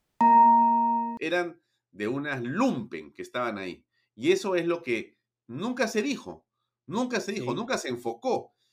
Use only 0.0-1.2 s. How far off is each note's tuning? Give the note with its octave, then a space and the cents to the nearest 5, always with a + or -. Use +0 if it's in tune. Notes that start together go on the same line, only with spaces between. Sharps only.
A#3 +0 A#5 +0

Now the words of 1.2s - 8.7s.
eran de unas lumpen que estaban ahí. Y eso es lo que nunca se dijo, nunca se dijo, nunca se enfocó